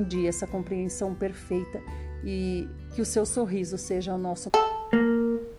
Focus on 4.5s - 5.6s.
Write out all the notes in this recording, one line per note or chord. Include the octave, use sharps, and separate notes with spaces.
A4
A#3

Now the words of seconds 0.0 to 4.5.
dia essa compreensão perfeita e que o seu sorriso seja o nosso